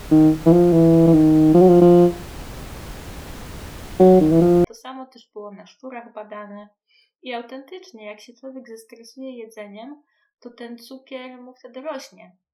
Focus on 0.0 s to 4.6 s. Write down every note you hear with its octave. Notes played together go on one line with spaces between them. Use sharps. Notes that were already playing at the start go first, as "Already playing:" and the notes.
D#3
E3
F3
E3
E3
D#3
F3
F#3
F3
F3
F#3
D#3
E3
F3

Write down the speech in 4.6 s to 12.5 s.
To samo też było na szczurach badane. I autentycznie, jak się człowiek zestresuje jedzeniem, to ten cukier mu wtedy rośnie.